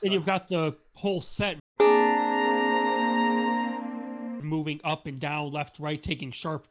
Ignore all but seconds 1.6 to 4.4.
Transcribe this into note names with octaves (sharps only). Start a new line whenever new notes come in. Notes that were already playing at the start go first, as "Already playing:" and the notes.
A#3 C4 D4 G#4 A#5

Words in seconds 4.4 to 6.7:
moving up and down, left, right, taking sharp